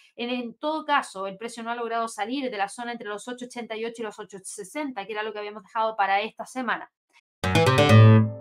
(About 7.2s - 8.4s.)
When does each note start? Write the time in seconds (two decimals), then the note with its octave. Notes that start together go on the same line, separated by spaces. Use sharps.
7.44 F#2
7.55 E3
7.66 C3
7.78 D3
7.89 A2